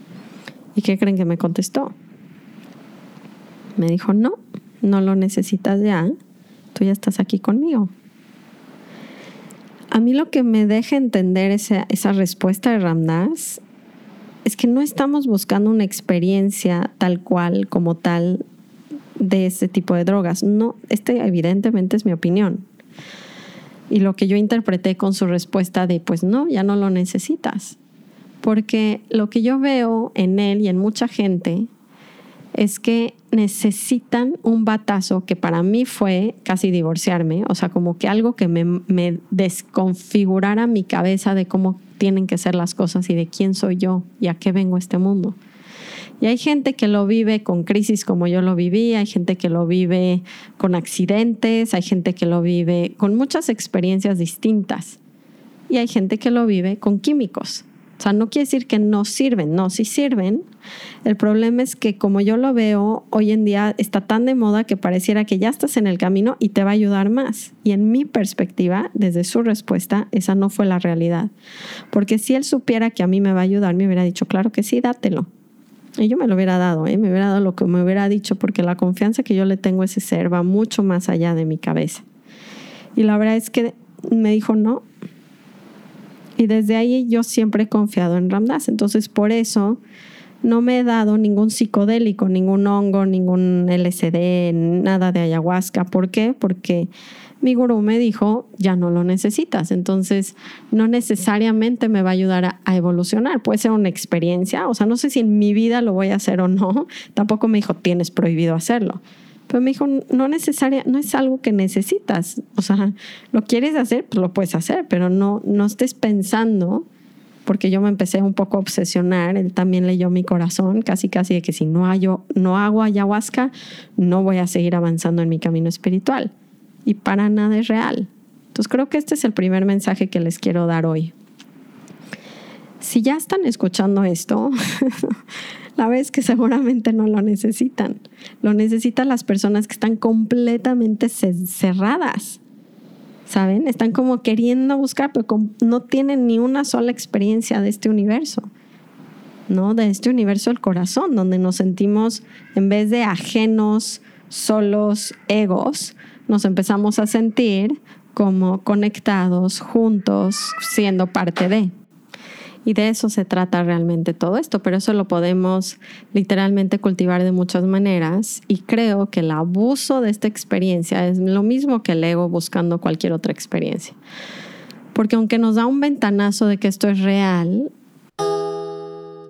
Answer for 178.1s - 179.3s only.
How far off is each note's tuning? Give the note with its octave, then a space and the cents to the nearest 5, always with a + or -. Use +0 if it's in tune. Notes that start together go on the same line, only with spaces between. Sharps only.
E3 +0 G#4 -30 G#5 +0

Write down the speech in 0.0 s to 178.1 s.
¿Y qué creen que me contestó? Me dijo, no, no lo necesitas ya ya estás aquí conmigo. A mí lo que me deja entender esa, esa respuesta de Ramdas es que no estamos buscando una experiencia tal cual como tal de ese tipo de drogas. No, este evidentemente es mi opinión. Y lo que yo interpreté con su respuesta de, pues no, ya no lo necesitas. Porque lo que yo veo en él y en mucha gente es que necesitan un batazo que para mí fue casi divorciarme, o sea, como que algo que me, desconfigurara mi cabeza de cómo tienen que ser las cosas y de quién soy yo y a qué vengo a este mundo. Y hay gente que lo vive con crisis como yo lo viví, hay gente que lo vive con accidentes, hay gente que lo vive con muchas experiencias distintas y hay gente que lo vive con químicos. O sea, no quiere decir que no sirven, no, sí sirven. El problema es que como yo lo veo, hoy en día está tan de moda que pareciera que ya estás en el camino y te va a ayudar más. Y en mi perspectiva, desde su respuesta, esa no fue la realidad. Porque si él supiera que a mí me va a ayudar, me hubiera dicho, claro que sí, dátelo. Y yo me lo hubiera dado, ¿eh? me hubiera dado lo que me hubiera dicho, porque la confianza que yo le tengo a ese ser va mucho más allá de mi cabeza. Y la verdad es que me dijo, no, y desde ahí yo siempre he confiado en Ramdas. Entonces, por eso no me he dado ningún psicodélico, ningún hongo, ningún LSD, nada de ayahuasca. ¿Por qué? Porque mi gurú me dijo, ya no lo necesitas. Entonces, no necesariamente me va a ayudar a, a, evolucionar. Puede ser una experiencia. O sea, no sé si en mi vida lo voy a hacer o no. Tampoco me dijo, tienes prohibido hacerlo. Pero me dijo, no necesaria, no es algo que necesitas. O sea, lo quieres hacer, pues lo puedes hacer, pero no, no estés pensando, porque yo me empecé un poco a obsesionar, él también leyó mi corazón, casi casi de que si no, hago, no hago ayahuasca, no voy a seguir avanzando en mi camino espiritual. Y para nada es real. Entonces creo que este es el primer mensaje que les quiero dar hoy. Si ya están escuchando esto, la vez que seguramente no lo necesitan. Lo necesitan las personas que están completamente cerradas. ¿Saben? Están como queriendo buscar, pero no tienen ni una sola experiencia de este universo. ¿no? De este universo del corazón, donde nos sentimos, en vez de ajenos, solos, egos, nos empezamos a sentir como conectados, juntos, siendo parte de. Y de eso se trata realmente todo esto, pero eso lo podemos literalmente cultivar de muchas maneras y creo que el abuso de esta experiencia es lo mismo que el ego buscando cualquier otra experiencia. Porque aunque nos da un ventanazo de que esto es real,